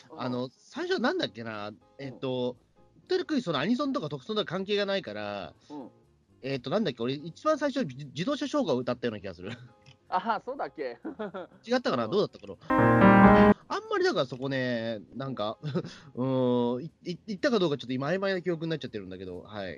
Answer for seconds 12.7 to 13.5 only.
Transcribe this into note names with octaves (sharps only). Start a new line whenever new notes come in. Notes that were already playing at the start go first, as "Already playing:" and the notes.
Already playing: C4 D#4
A#2
G3
G#3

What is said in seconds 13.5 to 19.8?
あんまりだからそこね、なんか、うーん、いい言ったかどうかちょっと今曖昧な記憶になっちゃってるんだけど、はい。